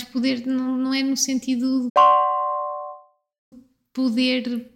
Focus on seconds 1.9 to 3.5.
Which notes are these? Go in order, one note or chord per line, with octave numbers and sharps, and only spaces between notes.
D5 F#5 C6 C#6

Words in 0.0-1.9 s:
poder, não, não é no sentido